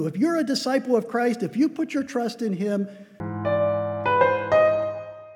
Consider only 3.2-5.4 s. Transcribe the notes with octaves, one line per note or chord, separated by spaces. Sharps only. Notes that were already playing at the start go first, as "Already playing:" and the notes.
Already playing: G#2 E3
D5
B4
C5
D#5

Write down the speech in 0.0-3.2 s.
If you're a disciple of Christ, if you put your trust in him,